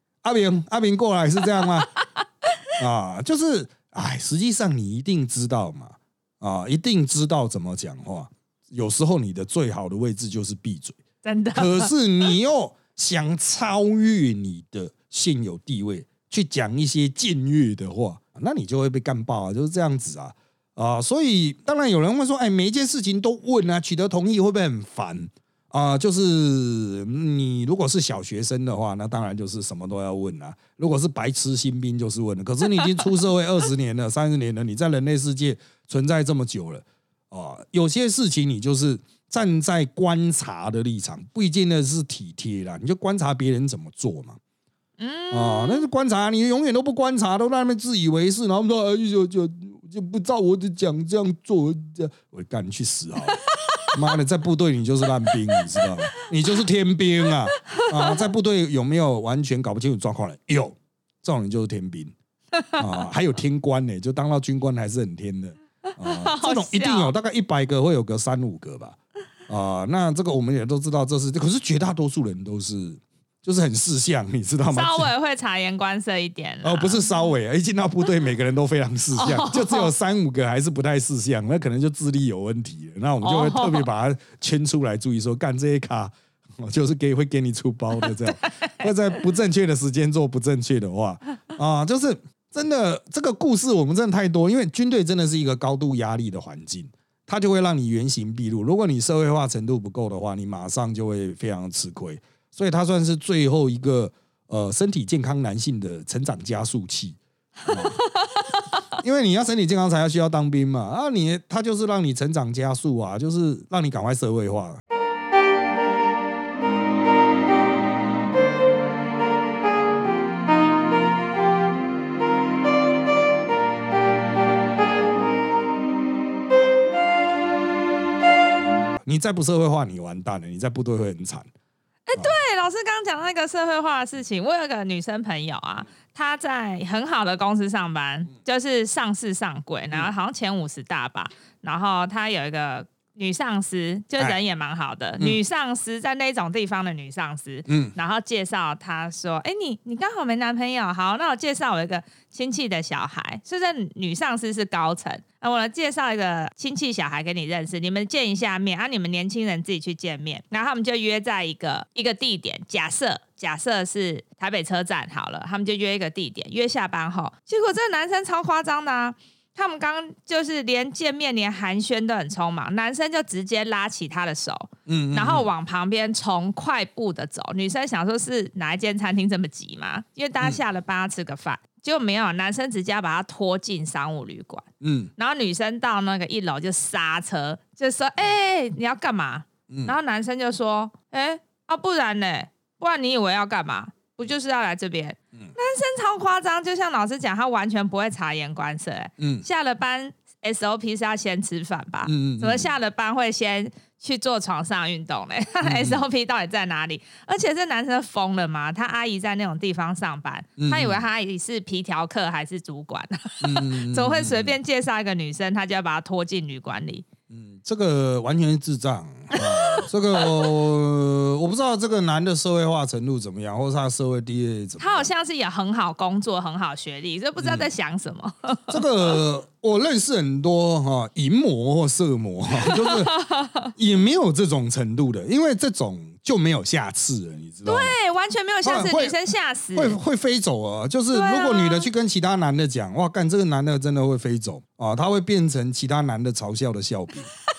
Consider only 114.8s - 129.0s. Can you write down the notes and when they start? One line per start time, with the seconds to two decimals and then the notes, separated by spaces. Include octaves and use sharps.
114.90 G3 A#3 D4 A#4
115.33 G4
115.77 A#4
116.62 A#2 G#3 C4 D#4 A#4
117.05 A#4
117.48 G4
118.34 D3 G3 A#3 D4 C5
119.20 A#4
119.64 G#4
120.05 C3 F3 A#3 F4 G4
120.49 D#4
120.92 A#4
121.34 G4
121.78 D#3 G3 C4 F4
122.21 A#4
122.64 D5
123.07 D5
123.50 A#2 G3 A#3 D4 A#4
123.92 G4
124.36 G4
124.79 G#4
125.21 G3 C4 D#4 A#4
126.51 C5
126.94 G3 D4 F4 F5
128.22 F5
128.65 A#2 G#3 D4 F4